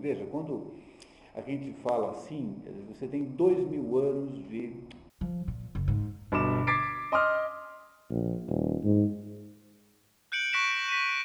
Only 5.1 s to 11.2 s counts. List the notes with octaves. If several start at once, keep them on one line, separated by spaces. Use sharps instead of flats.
F3
A#2
F#1
G#2
G1 B2 B5 D6 E7
D6 G#6 A6 B6 C7 D7
D#5 C6 D6 D#6 F6
A#1
D#1
G#2
F#6 G6 C#7 D7 F#7
C#6 F#6 A#6 B6 D7 E7
B6 D#7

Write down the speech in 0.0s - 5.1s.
Veja, quando a gente fala assim, você tem dois mil anos de,